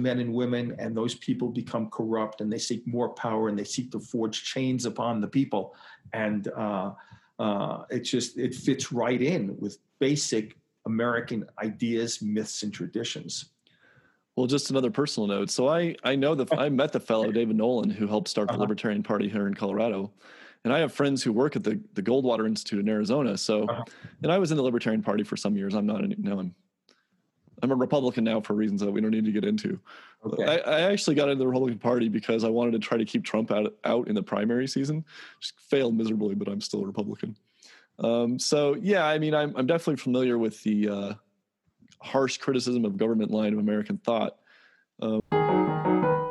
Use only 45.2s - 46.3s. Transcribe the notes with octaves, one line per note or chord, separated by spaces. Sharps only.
D#3 G#4
F#3 D#4
D#3
F#3 D#4
D#3 B4